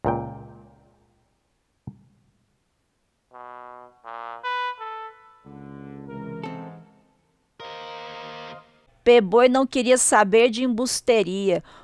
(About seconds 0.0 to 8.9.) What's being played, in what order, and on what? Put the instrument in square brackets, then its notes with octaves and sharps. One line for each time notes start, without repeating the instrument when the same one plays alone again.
[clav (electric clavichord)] C#2 A#2 G5
[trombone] B2
A#2
B4
A4
[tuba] C#2 [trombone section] D3
[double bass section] C3 E3 G#3 [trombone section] A#4
[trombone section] G#2 [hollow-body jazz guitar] C4 A4
[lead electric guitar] D#2 A#4 [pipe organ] C5 D#5 F5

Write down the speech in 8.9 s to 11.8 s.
Peboi não queria saber de embusteria.